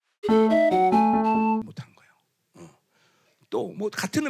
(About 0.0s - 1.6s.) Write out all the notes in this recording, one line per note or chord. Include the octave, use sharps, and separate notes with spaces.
G#4
A3 A4
D#4 E5
F#3 F#5
A3 G#5
A3
A5
A3